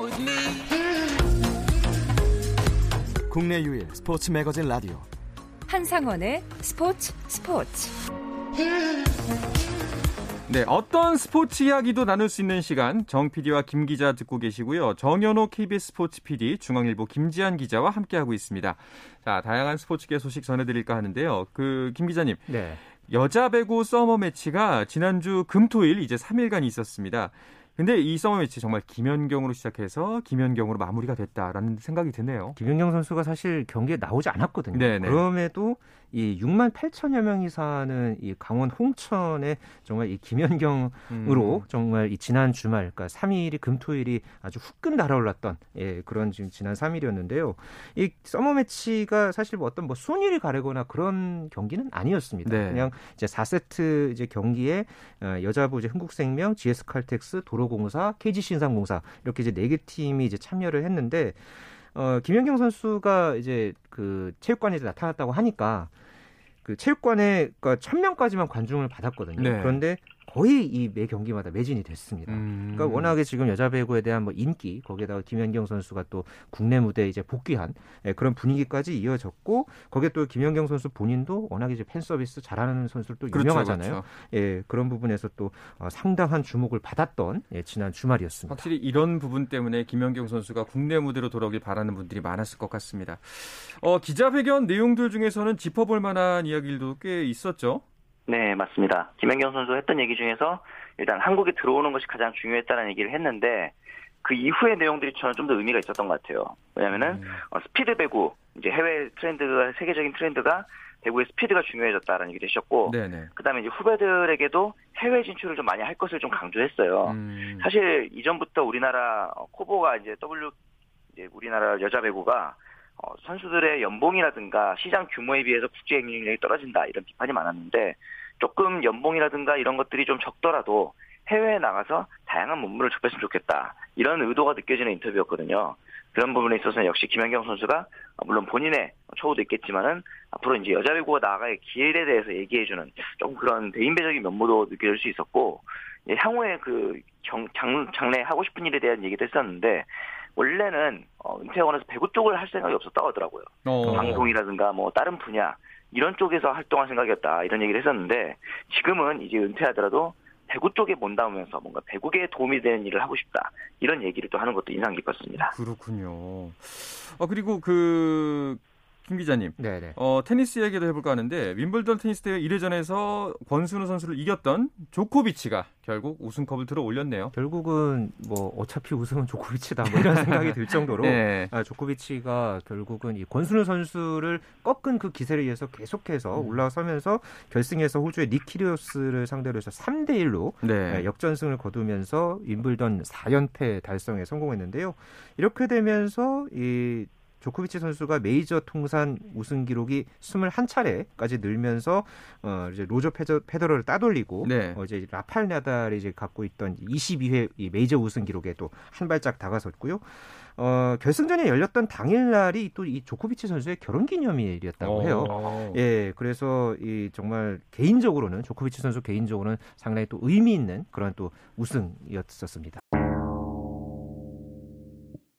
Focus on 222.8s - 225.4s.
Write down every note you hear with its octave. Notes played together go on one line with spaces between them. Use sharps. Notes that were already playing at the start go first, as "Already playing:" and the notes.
D2 G#2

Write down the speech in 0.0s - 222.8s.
국내 유일 스포츠 매거진 라디오 한상원의 스포츠 스포츠 네, 어떤 스포츠 이야기도 나눌 수 있는 시간 정 PD와 김 기자 듣고 계시고요. 정현호 KBS 스포츠 PD, 중앙일보 김지한 기자와 함께하고 있습니다. 자, 다양한 스포츠계 소식 전해드릴까 하는데요. 그 김 기자님, 네. 여자 배구 서머 매치가 지난주 금토일 이제 3일간 있었습니다. 근데 이 서머 매치 정말 김연경으로 시작해서 김연경으로 마무리가 됐다라는 생각이 드네요. 김연경 선수가 사실 경기에 나오지 않았거든요. 네네. 그럼에도 이 6만 8천여 명이 사는 이 강원 홍천의 정말 이 김연경으로 음. 정말 이 지난 주말 그러니까 3일이 금토일이 아주 후끈 달아올랐던 예, 그런 지금 지난 3일이었는데요. 이 서머 매치가 사실 뭐 어떤 뭐 순위를 가르거나 그런 경기는 아니었습니다. 네. 그냥 이제 4세트 이제 경기에 어, 여자부 이제 흥국생명, GS칼텍스, 도로공사, KG신상공사 이렇게 이제 네 개 팀이 이제 참여를 했는데 어, 김연경 선수가 이제 그 체육관에 나타났다고 하니까 그 체육관에 그러니까 1000명까지만 관중을 받았거든요. 네. 그런데 거의 이 매 경기마다 매진이 됐습니다. 음. 그러니까 워낙에 지금 여자 배구에 대한 뭐 인기 거기에다가 김연경 선수가 또 국내 무대에 이제 복귀한 예, 그런 분위기까지 이어졌고 거기에 또 김연경 선수 본인도 워낙에 이제 팬 서비스 잘하는 선수로 또 그렇죠, 유명하잖아요. 그렇죠. 예, 그런 부분에서 또 어, 상당한 주목을 받았던 예, 지난 주말이었습니다. 확실히 이런 부분 때문에 김연경 선수가 국내 무대로 돌아오길 바라는 분들이 많았을 것 같습니다. 어, 기자회견 내용들 중에서는 짚어볼 만한 이야기들도 꽤 있었죠. 네, 맞습니다. 김연경 선수 했던 얘기 중에서 일단 한국에 들어오는 것이 가장 중요했다는 얘기를 했는데 그 이후의 내용들이 저는 좀 더 의미가 있었던 것 같아요. 왜냐면은 음. 어, 스피드 배구 이제 해외 트렌드가 세계적인 트렌드가 배구의 스피드가 중요해졌다라는 얘기를 하셨고 그다음에 이제 후배들에게도 해외 진출을 좀 많이 할 것을 좀 강조했어요. 음. 사실 이전부터 우리나라 어, 코보가 이제 W 이제 우리나라 여자 배구가 어, 선수들의 연봉이라든가 시장 규모에 비해서 국제 경쟁력이 떨어진다 이런 비판이 많았는데 조금 연봉이라든가 이런 것들이 좀 적더라도 해외에 나가서 다양한 문물을 접했으면 좋겠다. 이런 의도가 느껴지는 인터뷰였거든요. 그런 부분에 있어서는 역시 김연경 선수가 물론 본인의 초우도 있겠지만은 앞으로 이제 여자 배구가 나아갈 기회에 대해서 얘기해주는 조금 그런 대인배적인 면모도 느껴질 수 있었고 향후에 그 경, 장, 장래 하고 싶은 일에 대한 얘기도 했었는데 원래는 어, 은퇴하고 서 배구 쪽을 할 생각이 없었다고 하더라고요. 어. 방송이라든가 뭐 다른 분야 이런 쪽에서 활동할 생각이었다 이런 얘기를 했었는데 지금은 이제 은퇴하더라도 배구 쪽에 본다면서 뭔가 배구계에 도움이 되는 일을 하고 싶다 이런 얘기를 또 하는 것도 인상 깊었습니다. 그렇군요. 아 그리고 그 김 기자님. 네네. 어, 테니스 얘기도 해볼까 하는데 윈블던 테니스 대회 1회전에서 권순우 선수를 이겼던 조코비치가 결국 우승컵을 들어 올렸네요. 결국은 뭐 어차피 우승은 조코비치다 뭐 이런 생각이 들 정도로 네. 아, 조코비치가 결국은 이 권순우 선수를 꺾은 그 기세를 이어서 계속해서 음. 올라서면서 결승에서 호주의 니키리오스를 상대로 해서 3대 1로 네. 역전승을 거두면서 윈블던 4연패 달성에 성공했는데요. 이렇게 되면서 이 조코비치 선수가 메이저 통산 우승 기록이 21차례까지 늘면서 어 이제 로저 페저, 페더러를 따돌리고 네. 어 이제 라팔 나달이 이제 갖고 있던 22회 이 메이저 우승 기록에도 한 발짝 다가섰고요. 어, 결승전에 열렸던 당일날이 또 이 조코비치 선수의 결혼 기념일이었다고 해요. 오. 예, 그래서 이 정말 개인적으로는 조코비치 선수 개인적으로는 상당히 또 의미 있는 그런 또 우승이었었습니다.